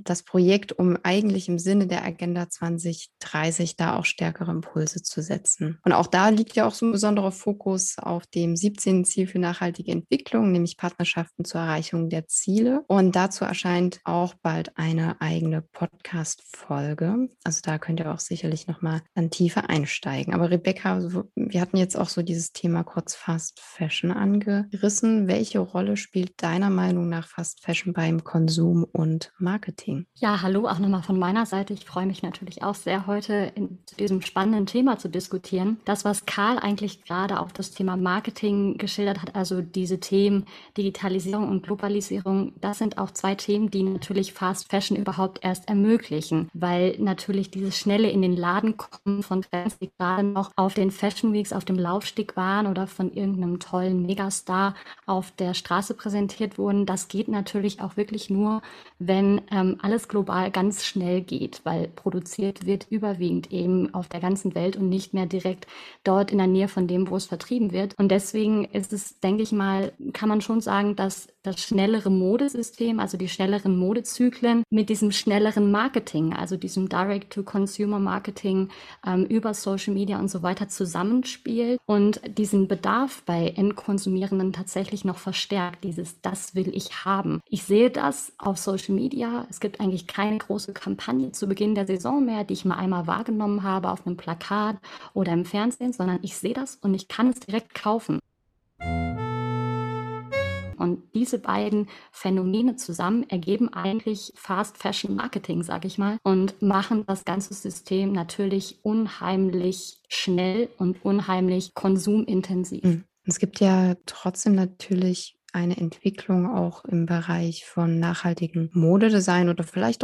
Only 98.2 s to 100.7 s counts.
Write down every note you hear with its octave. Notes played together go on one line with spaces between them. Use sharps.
E2 F5
B2 A4
F#2 C#5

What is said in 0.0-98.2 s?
Das Projekt, um eigentlich im Sinne der Agenda 2030 da auch stärkere Impulse zu setzen. Und auch da liegt ja auch so ein besonderer Fokus auf dem 17. Ziel für nachhaltige Entwicklung, nämlich Partnerschaften zur Erreichung der Ziele. Und dazu erscheint auch bald eine eigene Podcast-Folge. Also da könnt ihr auch sicherlich nochmal dann tiefer einsteigen. Aber Rebecca, wir hatten jetzt auch so dieses Thema kurz Fast Fashion angerissen. Welche Rolle spielt deiner Meinung nach Fast Fashion beim Konsum und Marketing? Ja, hallo auch nochmal von meiner Seite. Ich freue mich natürlich auch sehr, heute in diesem spannenden Thema zu diskutieren. Das, was Karl eigentlich gerade auf das Thema Marketing geschildert hat, also diese Themen Digitalisierung und Globalisierung, das sind auch zwei Themen, die natürlich Fast Fashion überhaupt erst ermöglichen, weil natürlich dieses schnelle in den Laden kommen von Trends, die gerade noch auf den Fashion Weeks auf dem Laufsteg waren oder von irgendeinem tollen Megastar auf der Straße präsentiert wurden. Das geht natürlich auch wirklich nur, wenn ähm, alles global ganz schnell geht, weil produziert wird überwiegend eben auf der ganzen Welt und nicht mehr direkt dort in der Nähe von dem, wo es vertrieben wird. Und deswegen ist es, denke ich mal, kann man schon sagen, dass das schnellere Modesystem, also die schnelleren Modezyklen mit diesem schnelleren Marketing, also diesem Direct-to-Consumer-Marketing ähm, über Social Media und so weiter zusammenspielt und diesen Bedarf bei Endkonsumierenden tatsächlich noch verstärkt, dieses das will ich haben. Ich sehe das auf Social Media. Es gibt eigentlich keine große Kampagne zu Beginn der Saison mehr, die ich mal einmal wahrgenommen habe auf einem Plakat oder im Fernsehen, sondern ich sehe das und ich kann es direkt kaufen.